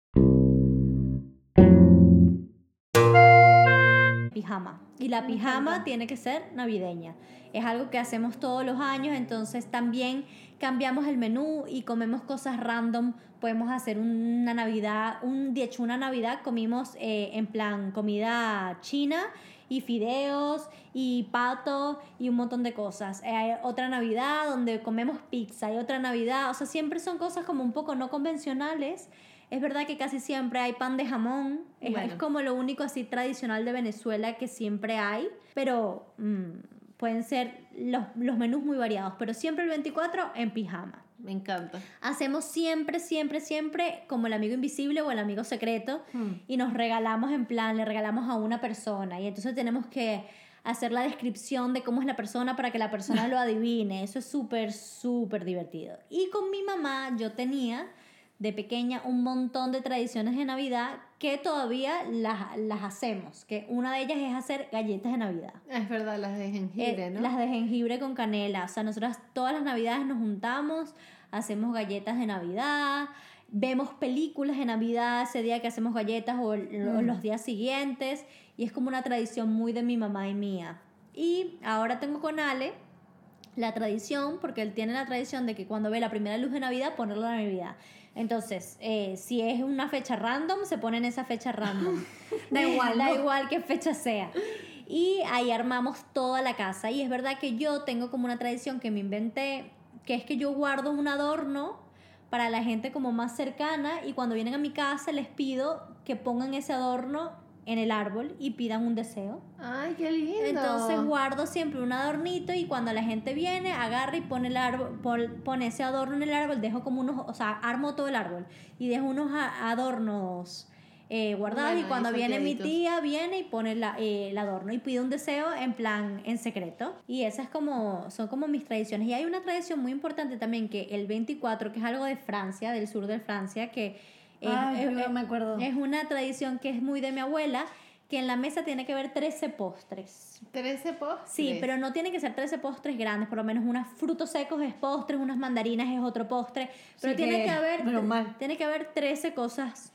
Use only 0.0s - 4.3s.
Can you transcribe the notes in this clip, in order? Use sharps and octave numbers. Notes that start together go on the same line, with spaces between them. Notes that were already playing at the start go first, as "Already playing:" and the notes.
C2
F2 A2 F#3
A#2
F5
C5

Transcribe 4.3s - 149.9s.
pijama. Y la pijama tiene que ser navideña. Es algo que hacemos todos los años, entonces también cambiamos el menú y comemos cosas random. Podemos hacer una Navidad, un, de hecho una Navidad comimos eh, en plan comida china y fideos y pato y un montón de cosas. Eh, Hay otra Navidad donde comemos pizza, hay otra Navidad, o sea, siempre son cosas como un poco no convencionales. Es verdad que casi siempre hay pan de jamón, es, Bueno. es como lo único así tradicional de Venezuela que siempre hay, pero mm, pueden ser los, los menús muy variados, pero siempre el 24 en pijama. Me encanta. Hacemos siempre, siempre, siempre como el amigo invisible o el amigo secreto Hmm. y nos regalamos en plan, le regalamos a una persona y entonces tenemos que hacer la descripción de cómo es la persona para que la persona lo adivine. Eso es súper, súper divertido. Y con mi mamá yo tenía de pequeña un montón de tradiciones de Navidad que todavía las, las hacemos, que una de ellas es hacer galletas de Navidad. Es verdad, las de jengibre, Eh, ¿no? Las de jengibre con canela. O sea, nosotras todas las navidades nos juntamos, hacemos galletas de Navidad, vemos películas de Navidad ese día que hacemos galletas o, o los días siguientes. Y es como una tradición muy de mi mamá y mía. Y ahora tengo con Ale la tradición, porque él tiene la tradición de que cuando ve la primera luz de Navidad, ponerlo en Navidad. Entonces, eh, si es una fecha random, se pone en esa fecha random. Da igual, da igual qué fecha sea. Y ahí armamos toda la casa. Y es verdad que yo tengo como una tradición que me inventé, que es que yo guardo un adorno para la gente como más cercana y cuando vienen a mi casa les pido que pongan ese adorno en el árbol y pidan un deseo. Ay, qué lindo. Entonces guardo siempre un adornito y cuando la gente viene, agarra y pone el árbol, pon- pone ese adorno en el árbol, dejo como unos, o sea, armo todo el árbol y dejo unos adornos eh, guardados Bueno, y cuando viene mi tía, viene y pone la- eh, el adorno y pide un deseo en plan, en secreto. Y esas como, son como mis tradiciones. Y hay una tradición muy importante también que el 24, que es algo de Francia, del sur de Francia, que... es- Ay, es- no me acuerdo. es una tradición que es muy de mi abuela, que en la mesa tiene que haber 13 postres. 13 postres. Sí, pero no tiene que ser 13 postres grandes, por lo menos unos frutos secos es postres, unas mandarinas es otro postre, pero Sí tiene que- que, haber tiene que haber 13 cosas